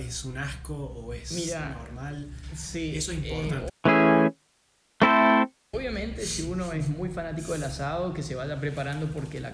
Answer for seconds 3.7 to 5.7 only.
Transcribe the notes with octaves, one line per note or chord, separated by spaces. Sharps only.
E3 A3 C#4 E4 G#4
A3 C4 E4 A4 C5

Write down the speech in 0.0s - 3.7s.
¿Es un asco? ¿O es normal? Sí, eso es importante.